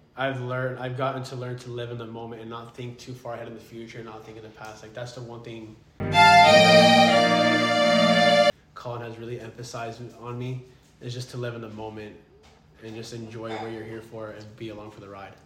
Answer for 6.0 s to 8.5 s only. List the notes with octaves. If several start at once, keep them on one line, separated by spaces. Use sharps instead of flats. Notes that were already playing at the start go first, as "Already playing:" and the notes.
Already playing: G1 F2 D#3 G3
F5 A5
A2 F3 A#3 D#5 G5
A#2 F3 A#3 D#4 D5 F5
A#2 F3 A3 D#4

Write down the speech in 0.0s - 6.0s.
I've learned, I've gotten to learn to live in the moment and not think too far ahead in the future, not think in the past. Like that's the one thing